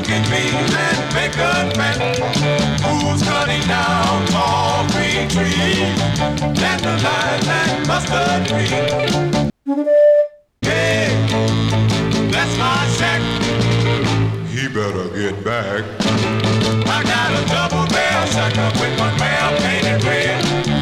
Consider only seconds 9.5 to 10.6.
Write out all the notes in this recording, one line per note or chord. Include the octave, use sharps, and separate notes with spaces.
C#4
D4
D5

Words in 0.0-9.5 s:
Who's cutting down tall green trees? Dandelions and mustard green.